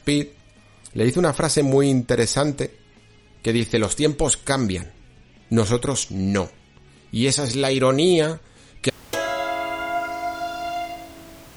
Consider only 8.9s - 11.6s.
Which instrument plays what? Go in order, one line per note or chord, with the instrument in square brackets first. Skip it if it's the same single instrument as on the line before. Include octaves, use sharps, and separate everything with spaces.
[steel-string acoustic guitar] C#4 E4 G#4 [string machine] F5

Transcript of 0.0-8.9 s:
Pitt, le dice una frase muy interesante que dice los tiempos cambian, nosotros no. Y esa es la ironía que